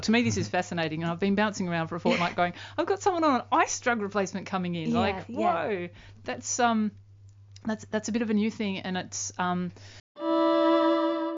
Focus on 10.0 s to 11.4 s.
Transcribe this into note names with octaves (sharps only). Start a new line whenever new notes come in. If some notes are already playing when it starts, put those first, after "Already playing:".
E4 D5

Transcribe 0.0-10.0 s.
To me, this is fascinating, and I've been bouncing around for a fortnight, going, "I've got someone on an ice drug replacement coming in." Yeah, like, yeah. whoa, that's um, that's that's a bit of a new thing, and it's um,